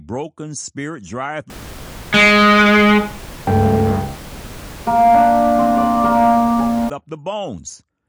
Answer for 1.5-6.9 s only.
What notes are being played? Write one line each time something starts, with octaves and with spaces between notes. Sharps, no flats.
G#3
C#2 G2 A3 G5
A#3
D4
C4
D5
A#3
G#5